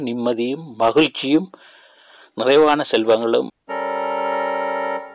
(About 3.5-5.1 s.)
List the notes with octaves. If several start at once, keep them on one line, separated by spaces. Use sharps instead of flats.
G3 C#4 A4 A#4 A#5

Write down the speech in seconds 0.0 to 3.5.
நிம்மதியும் மகிழ்ச்சியும் நிறைவான செல்வங்களும்